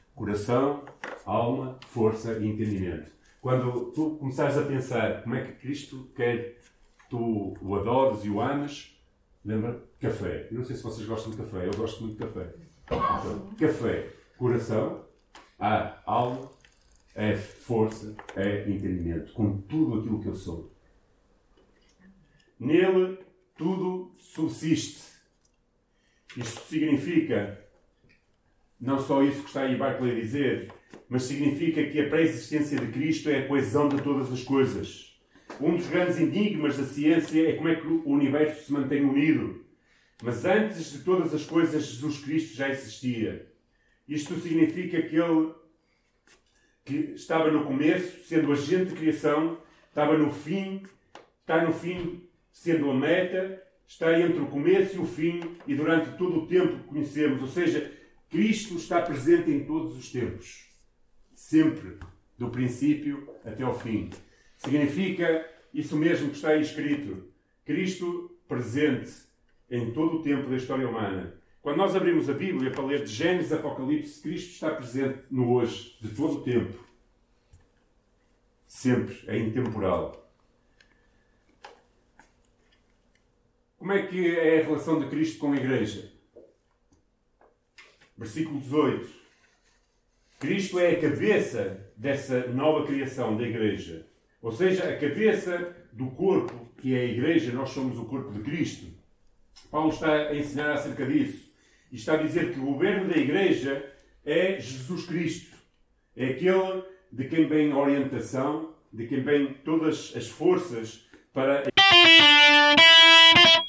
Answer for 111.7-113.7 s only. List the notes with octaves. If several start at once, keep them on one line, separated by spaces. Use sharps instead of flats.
G4
F4
E4
D4
E4
F4
E4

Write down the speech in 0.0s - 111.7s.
Coração, alma, força e entendimento. Quando tu começares a pensar como é que Cristo quer que tu o adores e o ames, lembra? Café. Eu não sei se vocês gostam de café, eu gosto muito de café. Então, café, coração, A, alma, F, força, E, entendimento. Com tudo aquilo que eu sou. Nele tudo subsiste. Isto significa não só isso que está aí Barclay a dizer, mas significa que a pré-existência de Cristo é a coesão de todas as coisas. Um dos grandes enigmas da ciência é como é que o universo se mantém unido. Mas antes de todas as coisas, Jesus Cristo já existia. Isto significa que ele que estava no começo, sendo agente de criação, estava no fim, está no fim, sendo a meta, está entre o começo e o fim e durante todo o tempo que conhecemos. Ou seja, Cristo está presente em todos os tempos. Sempre. Do princípio até ao fim. Significa isso mesmo que está escrito. Cristo presente em todo o tempo da história humana. Quando nós abrimos a Bíblia para ler de Gênesis a Apocalipse, Cristo está presente no hoje, de todo o tempo. Sempre. É intemporal. Como é que é a relação de Cristo com a Igreja? Versículo 18. Cristo é a cabeça dessa nova criação da Igreja. Ou seja, a cabeça do corpo que é a Igreja, nós somos o corpo de Cristo. Paulo está a ensinar acerca disso. E está a dizer que o governo da Igreja é Jesus Cristo. É aquele de quem vem a orientação, de quem vem todas as forças para a